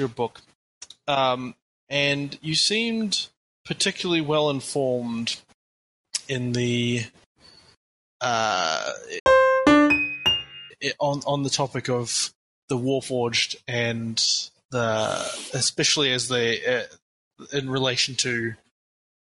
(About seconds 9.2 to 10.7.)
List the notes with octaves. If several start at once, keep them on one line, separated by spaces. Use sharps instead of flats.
C5
D4
D#7
F7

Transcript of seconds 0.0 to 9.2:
your book, um, and you seemed particularly well informed in the uh,